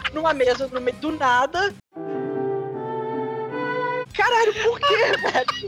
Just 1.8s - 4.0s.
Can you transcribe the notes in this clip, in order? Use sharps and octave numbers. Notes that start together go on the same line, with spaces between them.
E3 G4
D3
C3
D3
C3
B2 A4
C3
D3 B4